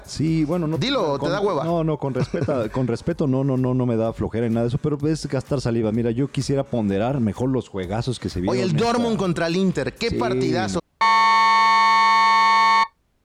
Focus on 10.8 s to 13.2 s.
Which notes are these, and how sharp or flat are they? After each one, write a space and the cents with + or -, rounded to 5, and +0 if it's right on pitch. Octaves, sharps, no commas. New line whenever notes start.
A5 +45 C#6 +0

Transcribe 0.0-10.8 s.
Sí, bueno, no. Dilo, ¿te con- da hueva? No, no, con respeto, con respeto, no, no, no, no me da flojera ni nada de eso, pero es gastar saliva. Mira, yo quisiera ponderar mejor los juegazos que se vieron. Oye, el esta- Dortmund contra el Inter. Qué Sí, partidazo.